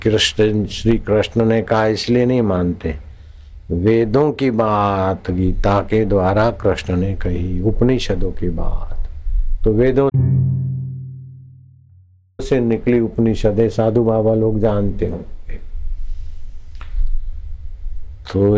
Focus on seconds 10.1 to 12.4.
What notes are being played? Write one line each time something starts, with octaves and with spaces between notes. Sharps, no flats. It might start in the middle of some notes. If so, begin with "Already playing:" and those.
F#2 C3